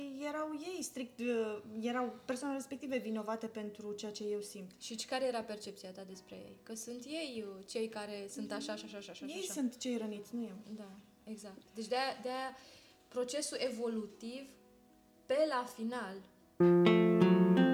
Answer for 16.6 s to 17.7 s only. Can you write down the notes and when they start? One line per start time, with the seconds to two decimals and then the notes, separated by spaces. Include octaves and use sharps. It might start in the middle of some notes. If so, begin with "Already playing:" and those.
Already playing: F3
16.86 A3
17.21 F#3
17.57 C4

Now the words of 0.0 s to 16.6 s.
erau ei strict, uh, erau persoanele respective vinovate pentru ceea ce eu simt. Și care era percepția ta despre ei? Că sunt ei uh, cei care sunt așa, așa, așa, așa, așa. Ei așa. sunt cei răniți, nu eu. Da, exact. Deci de-aia, de-aia procesul evolutiv, pe la final,